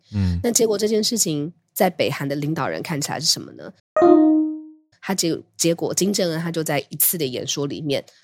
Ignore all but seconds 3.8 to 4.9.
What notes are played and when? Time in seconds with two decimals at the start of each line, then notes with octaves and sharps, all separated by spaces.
3.96 D#5
4.02 F4
4.07 D#4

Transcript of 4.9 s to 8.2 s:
他结结果金正恩他就在一次的演说里面